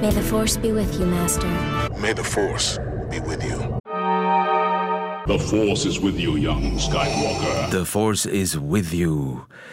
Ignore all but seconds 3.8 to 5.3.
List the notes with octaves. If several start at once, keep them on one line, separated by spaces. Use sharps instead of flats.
F#3 A4 D#5 G5 A#5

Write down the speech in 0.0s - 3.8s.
May the Force be with you, Master. May the Force be with you.